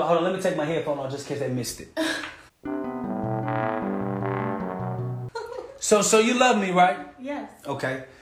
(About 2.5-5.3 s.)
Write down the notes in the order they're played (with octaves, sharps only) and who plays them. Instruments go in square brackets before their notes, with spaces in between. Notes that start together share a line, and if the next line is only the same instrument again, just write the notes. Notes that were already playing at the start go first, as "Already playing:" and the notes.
[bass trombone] C3 [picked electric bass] D4
[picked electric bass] B3
[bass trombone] A2 [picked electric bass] G3
[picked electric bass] B2
[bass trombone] A2 [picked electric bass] D4
[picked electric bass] B3
[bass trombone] G2 [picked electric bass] G3
[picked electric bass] B2
[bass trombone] G2 [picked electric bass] B2
[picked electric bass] A3
[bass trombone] F#2 [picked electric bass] F#3
[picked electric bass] B2
B2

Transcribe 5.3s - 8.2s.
so, so you love me, right? Yes. Okay.